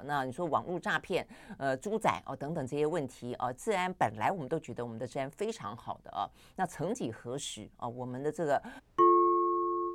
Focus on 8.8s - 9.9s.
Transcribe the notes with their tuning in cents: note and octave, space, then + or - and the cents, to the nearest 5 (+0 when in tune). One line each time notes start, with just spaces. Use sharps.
F4 +0 A4 +0 C#6 -30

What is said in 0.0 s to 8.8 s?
那你说网络诈骗、呃，猪仔哦，等等这些问题啊，治安本来我们都觉得我们的治安非常好的啊。那曾几何时啊，我们的这个